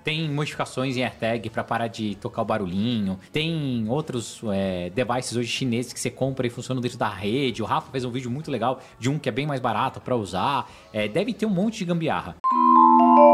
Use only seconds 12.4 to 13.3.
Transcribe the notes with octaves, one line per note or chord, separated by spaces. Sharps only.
C6
B3 E4 B5
A5
F5
D5